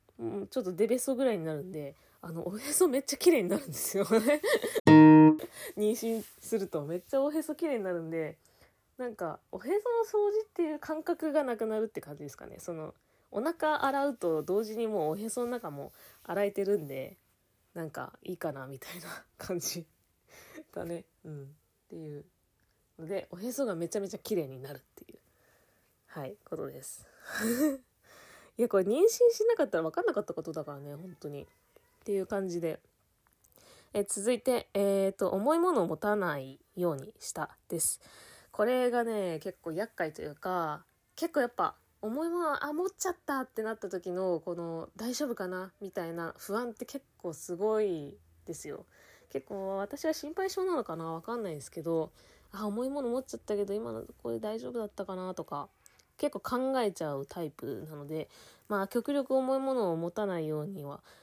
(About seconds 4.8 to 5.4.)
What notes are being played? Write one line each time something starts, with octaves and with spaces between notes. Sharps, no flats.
D#3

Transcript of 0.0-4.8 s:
うん、ちょっとデベソぐらいになるんで、あの、おへそめっちゃ綺麗になるんですよね。